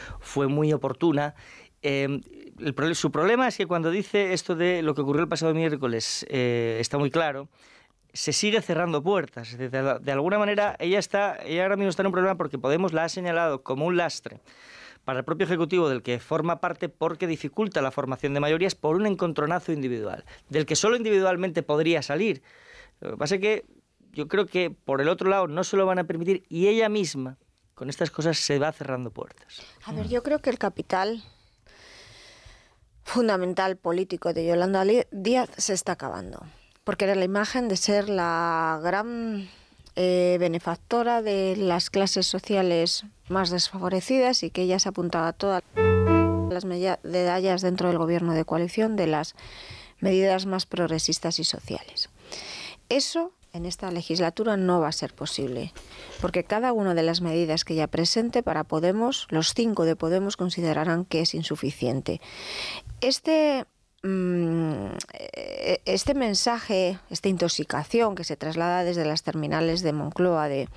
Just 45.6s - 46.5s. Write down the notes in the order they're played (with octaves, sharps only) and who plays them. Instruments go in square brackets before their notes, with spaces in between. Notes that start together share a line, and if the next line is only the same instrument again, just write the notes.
[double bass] F#2 [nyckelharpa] A4
[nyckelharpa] E4